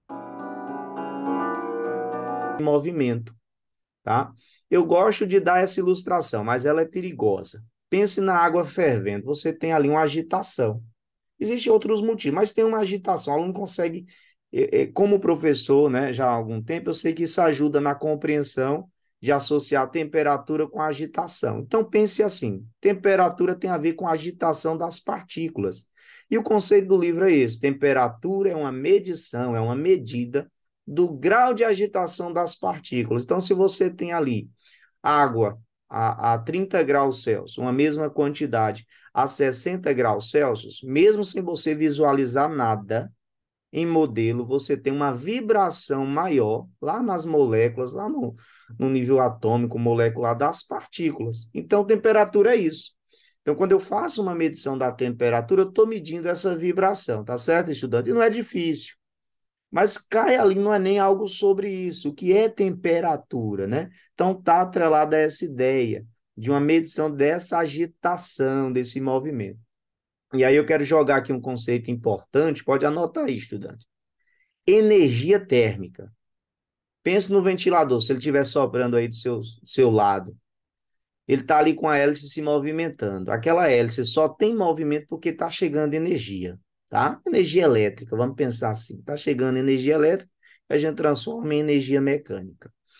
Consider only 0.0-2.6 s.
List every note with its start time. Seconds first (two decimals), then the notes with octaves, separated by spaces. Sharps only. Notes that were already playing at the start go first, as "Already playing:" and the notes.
0.09 B2 G3 C#4 E4
0.39 B2 G3 D4
0.67 C#3 E3 G3
0.96 C#3 E3 G3 C#4 E4
1.26 A#2 G3 C#4
1.34 E4
1.39 D4
1.54 A#2 G3
1.84 B2 F#3
2.12 B2 F#3 D4
2.27 C#4
2.41 A#2 G3 D4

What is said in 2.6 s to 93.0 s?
movimento, tá? Eu gosto de dar essa ilustração, mas ela é perigosa. Pense na água fervendo, você tem ali uma agitação. Existem outros motivos, mas tem uma agitação. O aluno consegue, como professor, né, já há algum tempo, eu sei que isso ajuda na compreensão de associar temperatura com agitação. Então pense assim: temperatura tem a ver com a agitação das partículas. E o conceito do livro é esse: temperatura é uma medição, é uma medida do grau de agitação das partículas. Então, se você tem ali água a, a 30 graus Celsius, uma mesma quantidade a 60 graus Celsius, mesmo sem você visualizar nada em modelo, você tem uma vibração maior lá nas moléculas, lá no, no nível atômico molecular das partículas. Então, temperatura é isso. Então, quando eu faço uma medição da temperatura, eu estou medindo essa vibração, tá certo, estudante? E não é difícil. Mas cai ali, não é nem algo sobre isso. O que é temperatura, né? Então, está atrelada a essa ideia de uma medição dessa agitação, desse movimento. E aí eu quero jogar aqui um conceito importante, pode anotar aí, estudante. Energia térmica. Pense no ventilador, se ele estiver soprando aí do seu, do seu lado ele está ali com a hélice se movimentando. Aquela hélice só tem movimento porque está chegando energia, tá? Energia elétrica, vamos pensar assim. Está chegando energia elétrica, a gente transforma em energia mecânica.